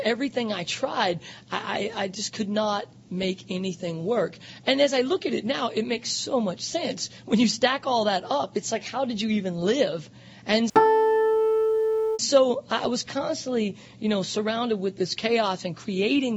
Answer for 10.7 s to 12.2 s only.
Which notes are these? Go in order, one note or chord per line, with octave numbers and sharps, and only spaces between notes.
A4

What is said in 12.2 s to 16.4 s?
so I was constantly, you know, surrounded with this chaos and creating